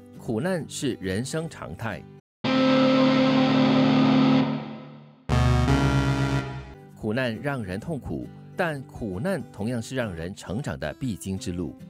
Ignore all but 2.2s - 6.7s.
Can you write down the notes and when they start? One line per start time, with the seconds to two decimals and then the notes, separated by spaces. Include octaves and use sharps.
2.45 D2 C4
5.29 D2 B2
5.68 C2 C#3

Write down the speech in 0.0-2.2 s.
苦难是人生常态。